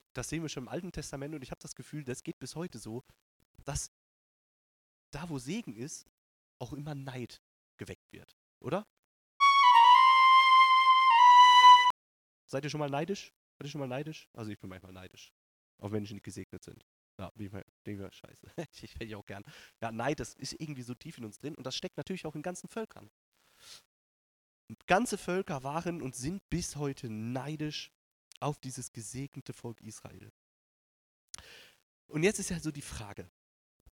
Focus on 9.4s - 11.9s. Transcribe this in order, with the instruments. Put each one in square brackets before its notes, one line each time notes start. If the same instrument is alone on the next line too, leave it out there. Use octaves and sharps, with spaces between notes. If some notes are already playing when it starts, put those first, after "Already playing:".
Already playing: [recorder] C#6
B5
A#5
B5
C6
A#5
B5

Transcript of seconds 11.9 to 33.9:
Seid ihr schon mal neidisch? Seid ihr schon mal neidisch? Also ich bin manchmal neidisch. Auf Menschen, die gesegnet sind. Ja, wie ich denke mir, scheiße. ich hätte ich auch gern. Ja, Neid, das ist irgendwie so tief in uns drin und das steckt natürlich auch in ganzen Völkern. Ganze Völker waren und sind bis heute neidisch auf dieses gesegnete Volk Israel. Und jetzt ist ja so die Frage,